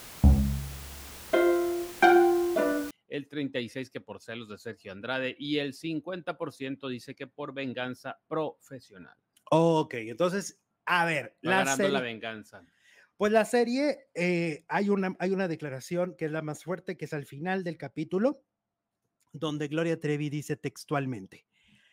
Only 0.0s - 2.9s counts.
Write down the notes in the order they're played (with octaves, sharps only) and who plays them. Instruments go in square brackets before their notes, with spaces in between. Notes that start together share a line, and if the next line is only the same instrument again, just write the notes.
[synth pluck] C#2
[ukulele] F4 C5 E5
[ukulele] F4 [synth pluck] F#5 G5
[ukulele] D4 B4 E5